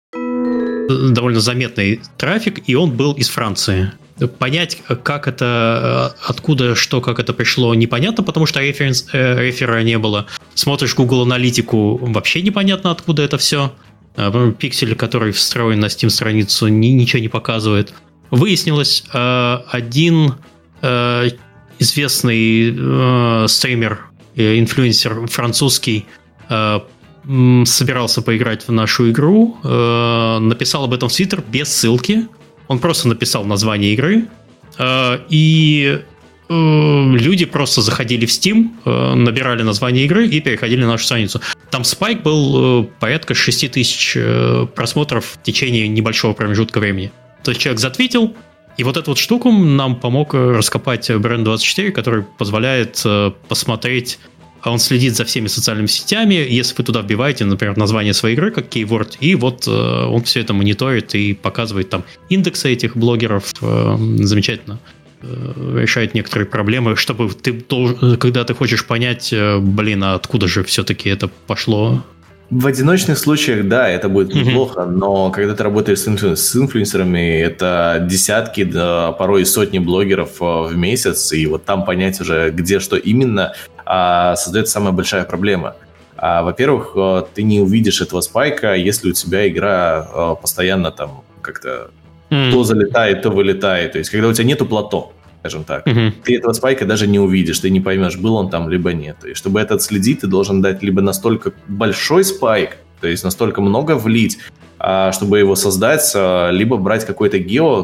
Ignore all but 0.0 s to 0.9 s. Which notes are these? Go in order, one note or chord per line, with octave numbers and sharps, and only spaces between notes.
B3 E4 B4
A#4
A4
G#4
A4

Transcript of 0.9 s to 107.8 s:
довольно заметный трафик, и он был из Франции. Понять, как это, откуда, что, как это пришло, непонятно, потому что референс, э, рефера не было. Смотришь Google аналитику, вообще непонятно, откуда это все. А, пиксель, который встроен на Steam страницу, ни, ничего не показывает. Выяснилось, э, один э, известный э, стример, инфлюенсер французский, собирался поиграть в нашу игру, написал об этом в Твиттер без ссылки. Он просто написал название игры. И люди просто заходили в Steam, набирали название игры и переходили на нашу страницу. Там спайк был э, порядка 6 тысяч э, просмотров в течение небольшого промежутка времени. То есть человек затвитил, и вот эту вот штуку нам помог э, раскопать бренд 24, который позволяет посмотреть он следит за всеми социальными сетями. Если вы туда вбиваете, например, название своей игры как keyword, и вот он все это мониторит и показывает там индексы этих блогеров. Замечательно. Э, решает некоторые проблемы, чтобы ты должен, когда ты хочешь понять, э, блин, а откуда же все-таки это пошло? В одиночных случаях, да, это будет неплохо, mm-hmm. но когда ты работаешь с, инфлю- с инфлюенсерами, это десятки, да, порой сотни блогеров э, в месяц, и вот там понять уже, где что именно, а, создает самая большая проблема. А, во-первых, ты не увидишь этого спайка, если у тебя игра постоянно там как-то mm. то залетает, то вылетает. То есть, когда у тебя нету плато, скажем так, mm-hmm. ты этого спайка даже не увидишь, ты не поймешь, был он там, либо нет. И чтобы это отследить, ты должен дать либо настолько большой спайк, то есть настолько много влить, а, чтобы его создать, а, либо брать какой-то гео.